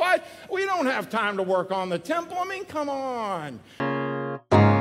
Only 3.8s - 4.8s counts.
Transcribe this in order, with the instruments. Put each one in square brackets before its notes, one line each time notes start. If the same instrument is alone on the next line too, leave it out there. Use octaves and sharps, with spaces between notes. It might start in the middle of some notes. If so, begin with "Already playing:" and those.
Already playing: [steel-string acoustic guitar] C#3 A#3 F4
[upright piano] G#2 [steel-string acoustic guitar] C#3 A#3 C#4 F4